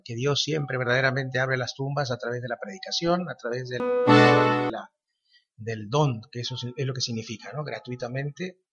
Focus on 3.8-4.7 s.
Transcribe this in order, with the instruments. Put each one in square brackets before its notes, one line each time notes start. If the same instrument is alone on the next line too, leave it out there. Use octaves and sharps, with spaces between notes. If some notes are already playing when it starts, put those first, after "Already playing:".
Already playing: [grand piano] B3
[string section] B2 G#3 D4 F#4 A4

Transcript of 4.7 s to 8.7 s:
la, del don, que eso es lo que significa, ¿no? Gratuitamente.